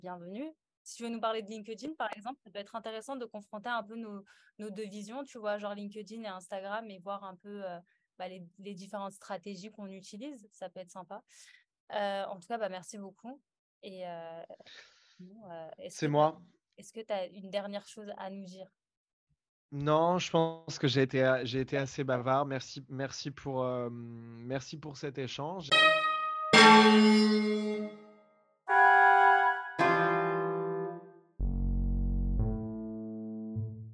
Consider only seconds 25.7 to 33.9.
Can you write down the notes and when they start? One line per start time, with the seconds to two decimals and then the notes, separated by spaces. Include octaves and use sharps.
25.72 D#5
26.53 G#3
28.69 G4 F5 F#5 G#5 B5
29.79 E3 F3 G3 F4
31.40 F#1
32.39 A2